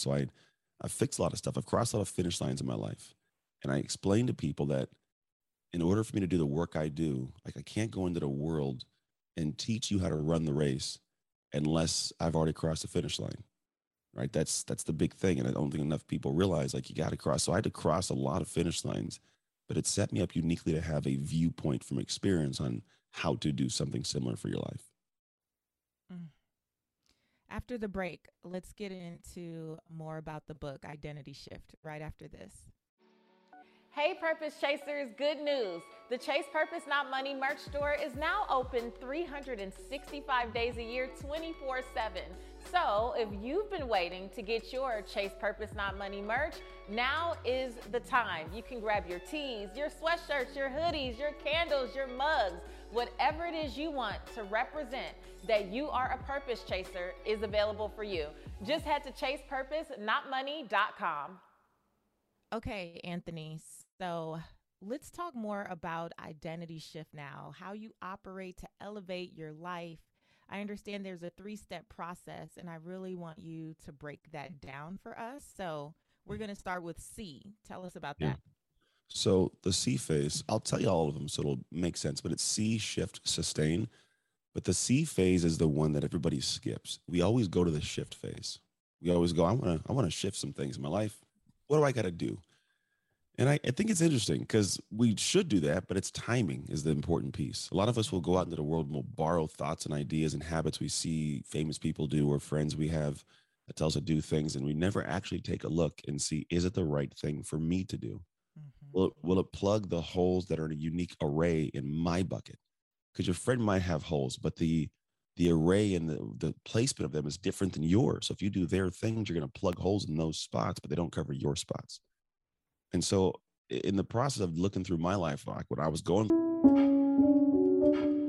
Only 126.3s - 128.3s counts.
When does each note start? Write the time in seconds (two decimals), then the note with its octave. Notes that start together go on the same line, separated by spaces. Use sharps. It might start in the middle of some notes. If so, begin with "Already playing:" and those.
Already playing: E4
126.64 C#4
127.18 C#4
127.22 D4
127.52 F#4
127.81 D4
128.01 D4